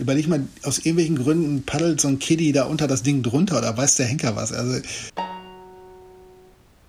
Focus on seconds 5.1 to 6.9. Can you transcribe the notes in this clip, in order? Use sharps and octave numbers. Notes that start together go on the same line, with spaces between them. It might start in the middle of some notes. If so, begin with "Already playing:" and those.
F#3 A#5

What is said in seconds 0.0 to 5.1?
Überleg mal, aus irgendwelchen Gründen paddelt so ein Kiddie da unter das Ding drunter oder weiß der Henker was. Also